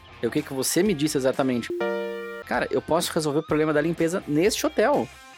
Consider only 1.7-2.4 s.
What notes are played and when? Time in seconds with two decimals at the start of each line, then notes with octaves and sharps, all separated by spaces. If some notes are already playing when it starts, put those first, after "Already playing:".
Already playing: F4
1.80 G3 A#4 D5